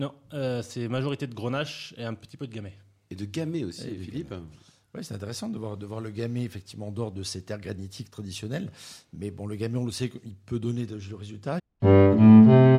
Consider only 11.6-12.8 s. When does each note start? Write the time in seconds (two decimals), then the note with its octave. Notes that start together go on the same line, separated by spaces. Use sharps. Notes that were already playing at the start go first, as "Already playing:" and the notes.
11.83 G2
12.16 A2
12.48 C3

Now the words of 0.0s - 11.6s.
Non, euh, c'est majorité de grenache et un petit peu de gamay. Et de gamay aussi, Et de Philippe? Oui, c'est intéressant de voir, de voir le gamay effectivement en dehors de ces terres granitiques traditionnelles. Mais bon, le gamay, on le sait, il peut donner de jolis résultats.